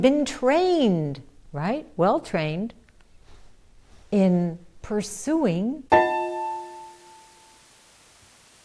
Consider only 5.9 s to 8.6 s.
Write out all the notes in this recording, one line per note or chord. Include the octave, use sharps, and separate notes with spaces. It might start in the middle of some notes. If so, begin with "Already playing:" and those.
F4 D#5 F#5 A5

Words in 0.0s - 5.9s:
been trained, right? Well trained in pursuing